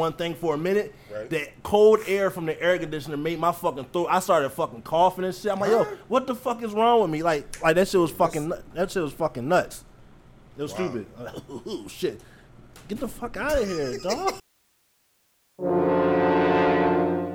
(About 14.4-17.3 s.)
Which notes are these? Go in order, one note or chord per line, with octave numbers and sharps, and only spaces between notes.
F#2 D3 F3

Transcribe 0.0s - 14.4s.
one thing for a minute. Right. That cold air from the air conditioner made my fucking throat. I started fucking coughing and shit. I'm like, yo, what the fuck is wrong with me? Like, like that shit was fucking. That shit was fucking nuts. It was Wow. stupid. oh shit. Get the fuck out of here, dog.